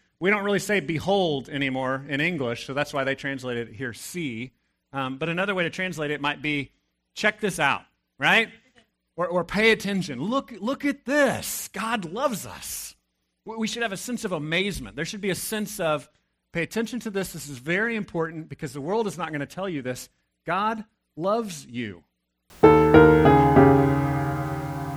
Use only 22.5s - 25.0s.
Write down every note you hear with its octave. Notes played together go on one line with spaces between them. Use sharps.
D#2 A4
D#2 A#4
C#3 G#4
C#3 G4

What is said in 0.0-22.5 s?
we don't really say behold anymore in English, so that's why they translated it here see. Um, but another way to translate it might be check this out, right? Or, or pay attention. Look, look at this. God loves us. We should have a sense of amazement. There should be a sense of pay attention to this. This is very important because the world is not going to tell you this. God loves you.